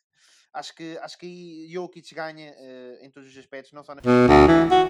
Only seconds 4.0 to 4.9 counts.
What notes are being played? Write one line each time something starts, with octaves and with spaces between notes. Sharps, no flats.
B2
D2
E3
F#4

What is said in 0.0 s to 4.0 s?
Acho que, acho que aí Jokic ganha uh, em todos os aspectos, não só na